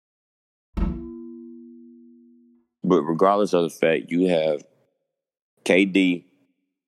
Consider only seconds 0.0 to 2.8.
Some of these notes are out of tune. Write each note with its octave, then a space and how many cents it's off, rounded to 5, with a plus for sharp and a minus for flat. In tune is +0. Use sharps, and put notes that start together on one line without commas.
B3 -40 E4 +40